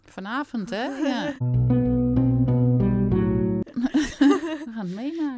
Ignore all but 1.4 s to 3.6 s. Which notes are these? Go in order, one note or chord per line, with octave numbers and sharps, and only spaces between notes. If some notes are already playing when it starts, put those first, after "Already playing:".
Already playing: B2
B1
B3
B1
B2 C4
B2 B3
B1 G3
A2 F#3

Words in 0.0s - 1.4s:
Vanavond, hè? Ja.